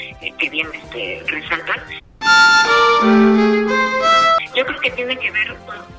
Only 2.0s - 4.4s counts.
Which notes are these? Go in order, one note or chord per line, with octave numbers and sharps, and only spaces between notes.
A5 F6
A#4 D5
A3 G4
G#4
C5
E5